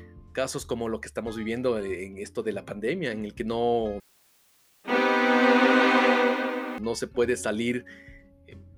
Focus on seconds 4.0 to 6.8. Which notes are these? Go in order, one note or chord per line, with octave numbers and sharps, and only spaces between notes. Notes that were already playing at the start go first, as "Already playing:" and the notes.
B3 C4 D#4 G4 B4 C5